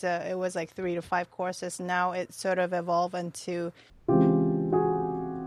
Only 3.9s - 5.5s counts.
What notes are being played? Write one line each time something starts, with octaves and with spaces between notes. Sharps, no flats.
C#3 E3 G#3 C4 F4 G4
F#4 G#4